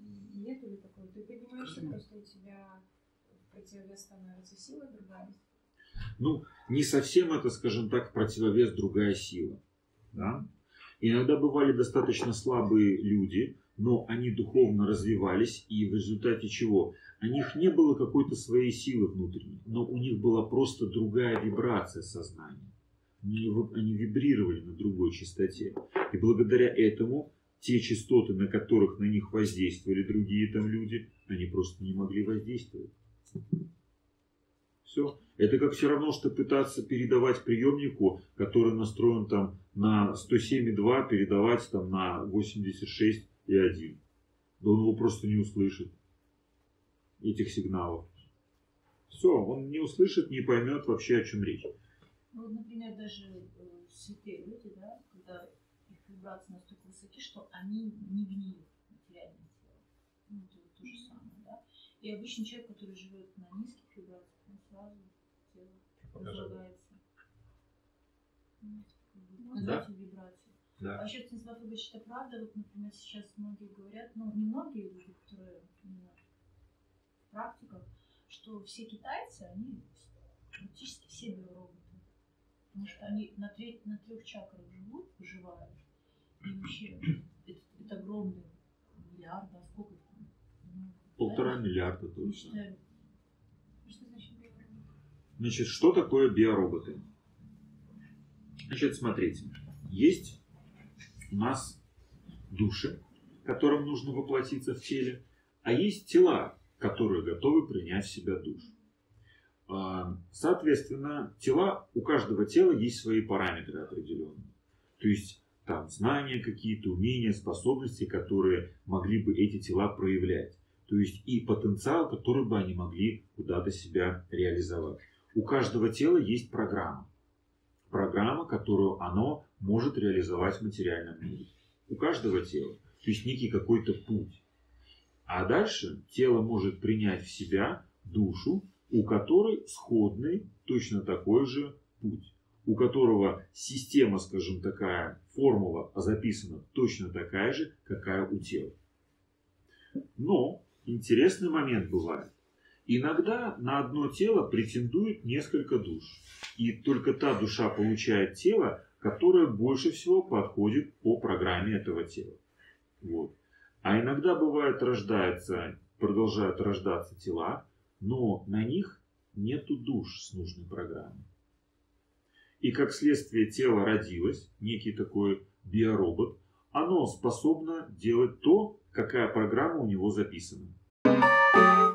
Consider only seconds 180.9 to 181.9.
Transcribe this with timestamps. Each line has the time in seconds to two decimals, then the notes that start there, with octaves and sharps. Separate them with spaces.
181.05 C3 G#3 B3
181.22 C#5 D5 A#5
181.54 F#3 A3 G4 D#6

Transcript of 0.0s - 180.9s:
нету ли такого? Ты поднимаешься, просто у тебя в противовес становится сила другая. Ну, не совсем это, скажем так, противовес другая сила. Да? Иногда бывали достаточно слабые люди, но они духовно развивались, и в результате чего? У них не было какой-то своей силы внутренней, но у них была просто другая вибрация сознания. Они, вибрировали на другой частоте. И благодаря этому те частоты, на которых на них воздействовали другие там люди, они просто не могли воздействовать. Все. Это как все равно, что пытаться передавать приемнику, который настроен там на 107,2, передавать там на 86,1. Да он его просто не услышит. Этих сигналов. Все, он не услышит, не поймет вообще, о чем речь. Ну, вот, например, даже э, святые люди, да, когда их вибрации настолько высоки, что они не гниют материальное тело. Ну, это вот то же самое, да. И обычный человек, который живет на низких вибрациях, он сразу тело разлагается. Ну, Да. вибраций. Да. А еще, Станислав Игоревич, это правда, вот, например, сейчас многие говорят, ну, не многие люди, которые именно в практиках, что все китайцы, они практически все биороботы. Потому что они на, треть, на трех чакрах живут, выживают. И вообще, это, это огромный миллиард, а сколько там? Ну, Полтора да? миллиарда точно. считаем, Что значит биоробот? Значит, что такое биороботы? Значит, смотрите. Есть у нас души, которым нужно воплотиться в теле, а есть тела, которые готовы принять в себя душ. А, Соответственно, тела, у каждого тела есть свои параметры определенные. То есть там знания какие-то, умения, способности, которые могли бы эти тела проявлять. То есть и потенциал, который бы они могли куда-то себя реализовать. У каждого тела есть программа. Программа, которую оно может реализовать в материальном мире. У каждого тела. То есть некий какой-то путь. А дальше тело может принять в себя душу, у которой сходный точно такой же путь. У которого система, скажем, такая, формула записана точно такая же, какая у тела. Но интересный момент бывает. Иногда на одно тело претендует несколько душ. И только та душа получает тело, которое больше всего подходит по программе этого тела. Вот. А иногда бывает рождается, продолжают рождаться тела, но на них нету душ с нужной программой. И как следствие тело родилось, некий такой биоробот, оно способно делать то, какая программа у него записана.